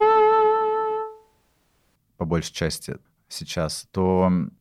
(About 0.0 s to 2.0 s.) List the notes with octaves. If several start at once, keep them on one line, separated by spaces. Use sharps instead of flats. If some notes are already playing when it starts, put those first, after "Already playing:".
Already playing: A4